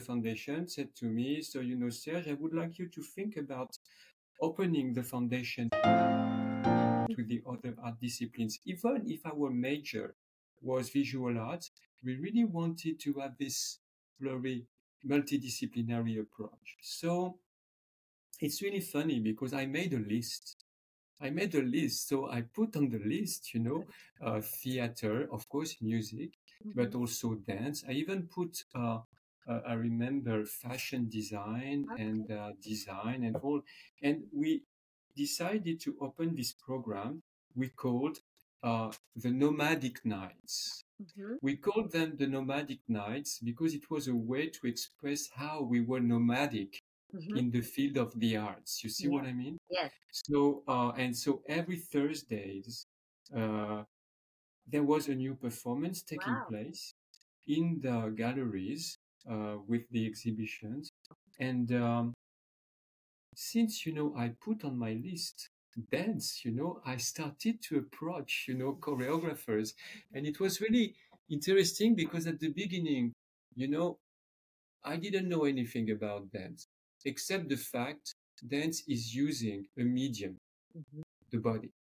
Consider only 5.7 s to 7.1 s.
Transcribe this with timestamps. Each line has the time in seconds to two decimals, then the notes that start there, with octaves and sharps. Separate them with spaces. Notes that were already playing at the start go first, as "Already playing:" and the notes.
5.72 D#5
5.84 A2 F3 A3 C4 F5
6.64 A#2 F3 A#3 D4 G5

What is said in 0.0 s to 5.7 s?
foundation said to me, so you know, Serge, I would like you to think about opening the foundation